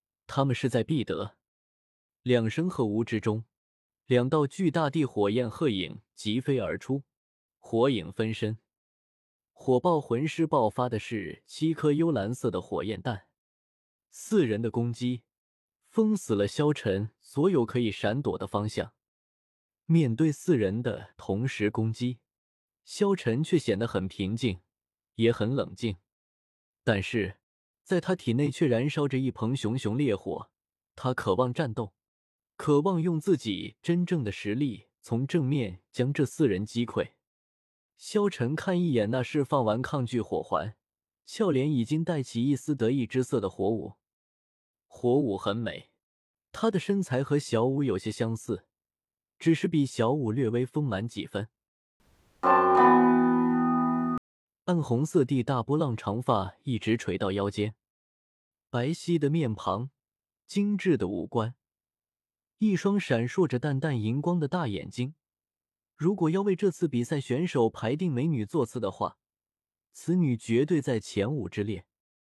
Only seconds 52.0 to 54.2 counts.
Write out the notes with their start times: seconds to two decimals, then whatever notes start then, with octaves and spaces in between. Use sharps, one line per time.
52.43 F#2 C4 G5 A5
52.75 E3 B3